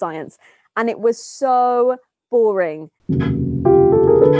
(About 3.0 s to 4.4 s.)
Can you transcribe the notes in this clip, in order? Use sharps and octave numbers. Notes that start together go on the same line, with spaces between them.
F1 D#2 C#3 F#3
F4 G4
G4 A4
G#4 A#4
D3 A4 B4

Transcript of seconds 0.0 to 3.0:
science. And it was so boring.